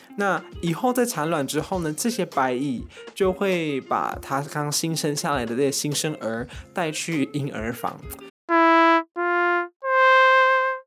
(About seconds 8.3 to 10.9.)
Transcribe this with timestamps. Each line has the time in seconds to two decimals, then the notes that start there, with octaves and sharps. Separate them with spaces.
8.51 E4
9.18 F4
9.84 C5